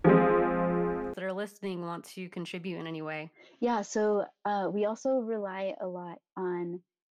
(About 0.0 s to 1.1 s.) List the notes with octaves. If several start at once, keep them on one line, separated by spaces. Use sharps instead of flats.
F3 G#3 C4